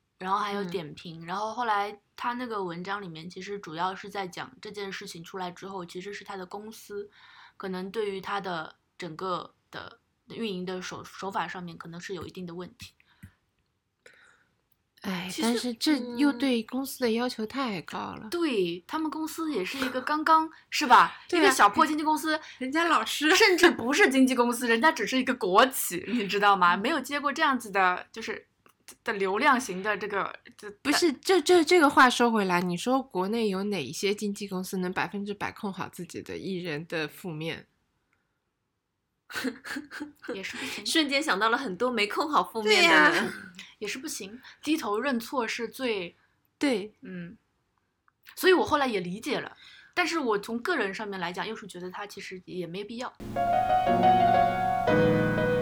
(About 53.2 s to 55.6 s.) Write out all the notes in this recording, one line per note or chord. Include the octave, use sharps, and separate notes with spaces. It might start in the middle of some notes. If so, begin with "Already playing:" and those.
Already playing: A#2 G#3 C#4
C#5 F5
F5
D#5 F#5
D#5 F#5
A#2 F#3 B3 C#5 F5
D#5 F#5
F5
F#5
C#5 F5
A#1 G#2 D#3 B4 D#5
B4 D#5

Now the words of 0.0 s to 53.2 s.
然后还有嗯点评，然后后来他那个文章里面其实主要是在讲这件事情出来之后，其实是他的公司可能对于他的整个的运营的手手法上面可能是有一定的问题。哎，但是这又嗯对公司的要求太高了。对他们公司也是一个刚刚是吧， 一个小破经纪公司， 人家老师甚至不是经纪公司，人家只是一个国企，你知道吗？没有接过这样子的，就是的流量型的这个，这不是，这这这个话说回来，你说国内有哪一些经纪公司能百分之百控好自己的艺人的负面？也是不行，瞬间想到了很多没控好负面的。也是不行，低头认错是最对，嗯，所以我后来也理解了，但是我从个人上面来讲，又是觉得他其实也没必要。